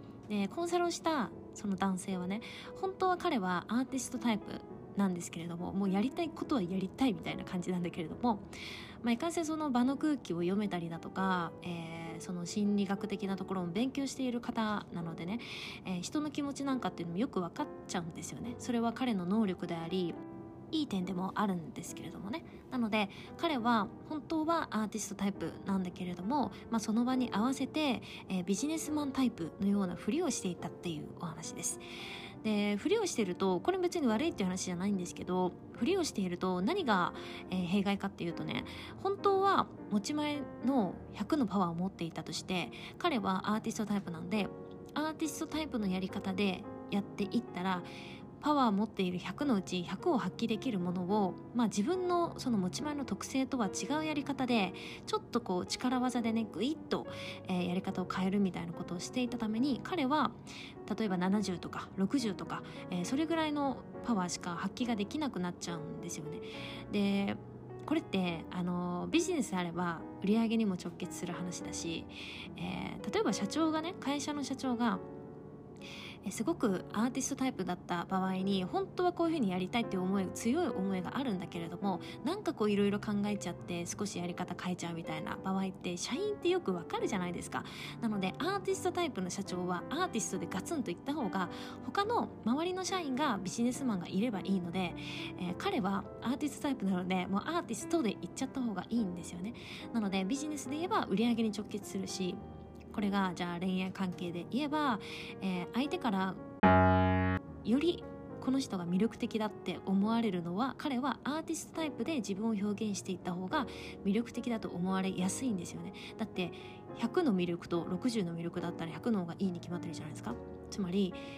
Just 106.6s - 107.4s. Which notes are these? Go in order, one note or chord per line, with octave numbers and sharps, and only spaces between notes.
F#2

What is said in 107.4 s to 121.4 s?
よりこの人が魅力的だって思われるのは彼はアーティストタイプで自分を表現していった方が魅力的だと思われやすいんですよねだって 100の魅力と60の魅力だったら100の方がいいに決まってるじゃないですか つまり